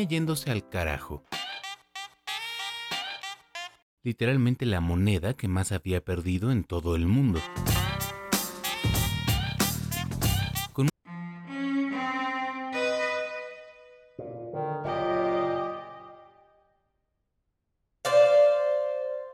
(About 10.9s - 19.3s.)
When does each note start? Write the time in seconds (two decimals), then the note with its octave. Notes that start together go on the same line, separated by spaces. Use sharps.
11.06 F3
11.47 C#4
11.91 C4
12.72 B4 D#5
14.18 A#2
14.53 D3 D#3
14.84 F#1 A#2 F#3 G4 D#5
18.05 C5 D5 F5